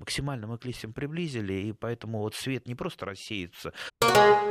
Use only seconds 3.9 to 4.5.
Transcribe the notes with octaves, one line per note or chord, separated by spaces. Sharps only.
A#3
F#4
G#3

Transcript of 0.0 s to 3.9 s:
Максимально мы к листьям приблизили, и поэтому вот свет не просто рассеется